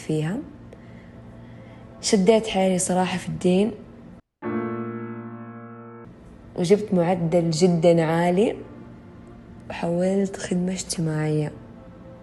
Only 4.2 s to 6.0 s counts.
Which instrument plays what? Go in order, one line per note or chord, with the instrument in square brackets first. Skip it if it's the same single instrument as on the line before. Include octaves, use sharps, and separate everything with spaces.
[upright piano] A#2 A3 D4